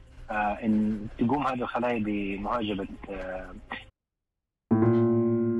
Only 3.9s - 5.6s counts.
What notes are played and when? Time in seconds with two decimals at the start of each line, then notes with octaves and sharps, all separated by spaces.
4.71 A2
4.82 A#2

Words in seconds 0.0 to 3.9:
إن تقوم هذه الخلايا بمهاجمة